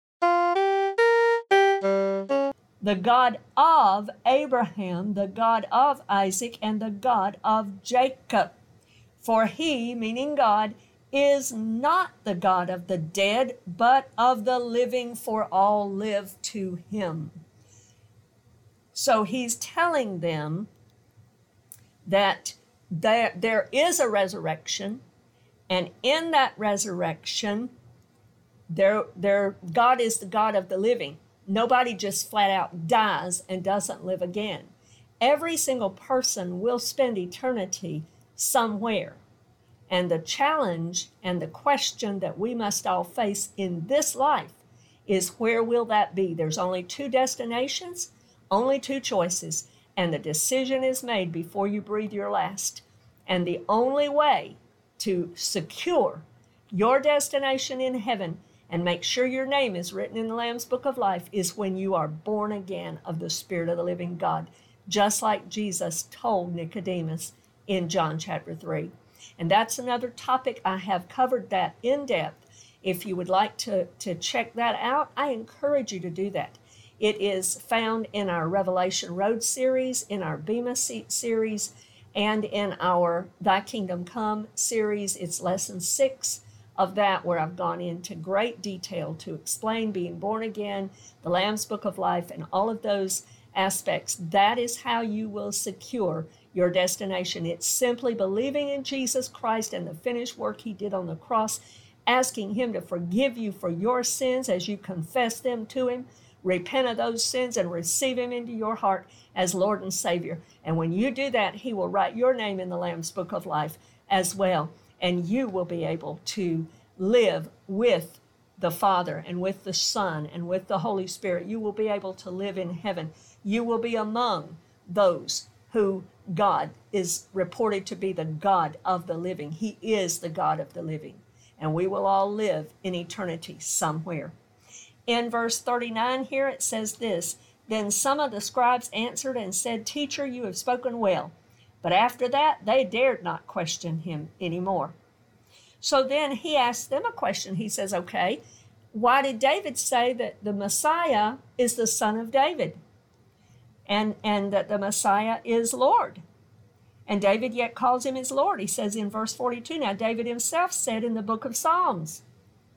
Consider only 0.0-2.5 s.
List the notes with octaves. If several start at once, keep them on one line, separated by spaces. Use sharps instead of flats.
F4
G4
A#4
G4
G3
C#4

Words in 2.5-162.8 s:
the God of Abraham, the God of Isaac, and the God of Jacob. For he, meaning God, is not the God of the dead, but of the living, for all live to him. So he's telling them that there, there is a resurrection, and in that resurrection, there, there, God is the God of the living. Nobody just flat out dies and doesn't live again. Every single person will spend eternity somewhere. And the challenge and the question that we must all face in this life is where will that be? There's only two destinations, only two choices, and the decision is made before you breathe your last. And the only way to secure your destination in heaven and make sure your name is written in the Lamb's Book of Life is when you are born again of the Spirit of the living God, just like Jesus told Nicodemus in John chapter 3. And that's another topic. I have covered that in depth. If you would like to, to check that out, I encourage you to do that. It is found in our Revelation Road series, in our Bema Seat series, and in our Thy Kingdom Come series. It's lesson six of that, where I've gone into great detail to explain being born again, the Lamb's Book of Life, and all of those aspects. That is how you will secure your destination. It's simply believing in Jesus Christ and the finished work he did on the cross, asking him to forgive you for your sins as you confess them to him. Repent of those sins and receive him into your heart as Lord and Savior. And when you do that, he will write your name in the Lamb's Book of Life as well. And you will be able to live with the Father and with the Son and with the Holy Spirit. You will be able to live in heaven. You will be among those who God is reported to be the God of the living. He is the God of the living. And we will all live in eternity somewhere. In verse 39 here it says this Then some of the scribes answered and said, Teacher, you have spoken well. But after that, they dared not question him any more. So then he asks them a question. He says, Okay, why did David say that the Messiah is the son of David? and, and that the Messiah is Lord. And David yet calls him his Lord. He says in verse 42 Now, David himself said in the book of Psalms,